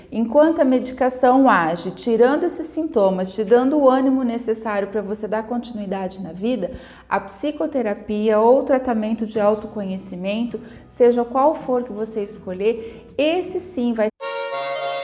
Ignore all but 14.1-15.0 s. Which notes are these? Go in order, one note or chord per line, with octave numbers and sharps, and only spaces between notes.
A#4 C#5
C#5 F5
D#5
C#5 F5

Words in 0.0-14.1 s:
Enquanto a medicação age, tirando esses sintomas, te dando o ânimo necessário para você dar continuidade na vida, a psicoterapia ou tratamento de autoconhecimento, seja qual for que você escolher, esse sim vai